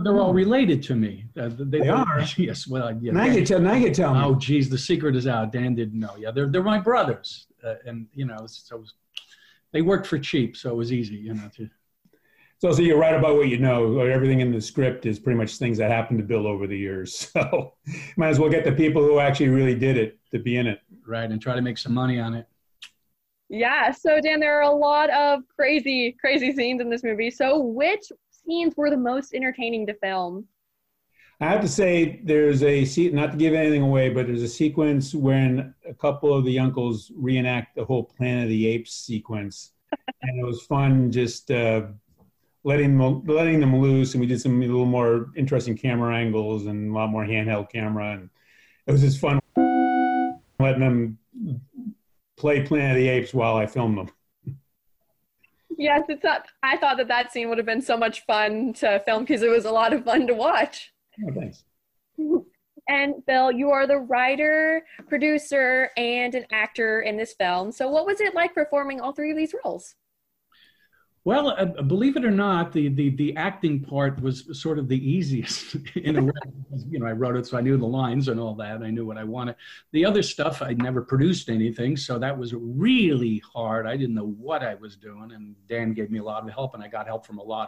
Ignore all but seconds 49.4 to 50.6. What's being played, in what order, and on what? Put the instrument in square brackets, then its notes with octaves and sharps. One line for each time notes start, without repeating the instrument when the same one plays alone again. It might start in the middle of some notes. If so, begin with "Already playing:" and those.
[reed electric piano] C4 E4 [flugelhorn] F#5